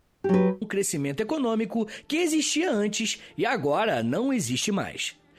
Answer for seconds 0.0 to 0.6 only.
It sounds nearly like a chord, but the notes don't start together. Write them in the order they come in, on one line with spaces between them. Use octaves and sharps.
G4 F#3 B4